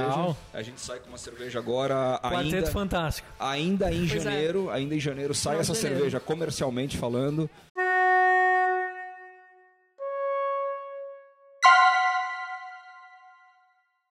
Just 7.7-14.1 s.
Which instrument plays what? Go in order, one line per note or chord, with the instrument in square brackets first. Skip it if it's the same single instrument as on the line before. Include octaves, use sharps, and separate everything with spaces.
[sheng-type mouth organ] F#4
[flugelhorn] C#5
[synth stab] F#5 C6 F6 B6